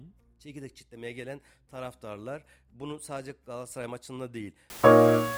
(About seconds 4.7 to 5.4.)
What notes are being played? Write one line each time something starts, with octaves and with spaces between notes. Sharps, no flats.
A#2 A#3 D#4 C#5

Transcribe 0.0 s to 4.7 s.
Çekirdek çitlemeye gelen taraftarlar bunu sadece Galatasaray maçında değil